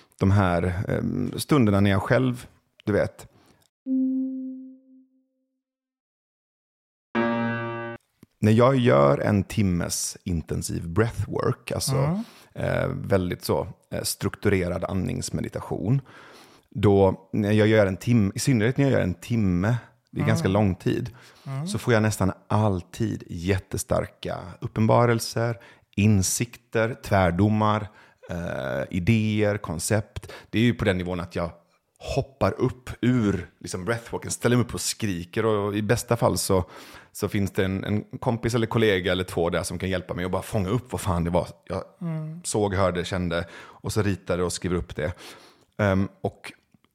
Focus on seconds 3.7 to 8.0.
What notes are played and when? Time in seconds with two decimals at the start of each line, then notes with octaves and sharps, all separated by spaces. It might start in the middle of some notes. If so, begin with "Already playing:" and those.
3.87 C4
7.15 A#2